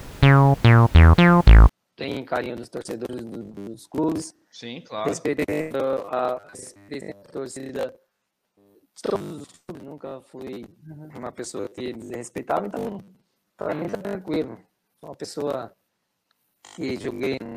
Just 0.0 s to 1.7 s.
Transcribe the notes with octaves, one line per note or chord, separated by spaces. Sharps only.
C#3
A#2
E2
F3
A1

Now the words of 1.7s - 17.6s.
tem carinho dos torcedores do, dos clubes. Sim, claro. Respeitando a, a torcida de todos os clubes. Nunca fui uma pessoa que desrespeitava, então para mim tá tranquilo. Sou uma pessoa que joguei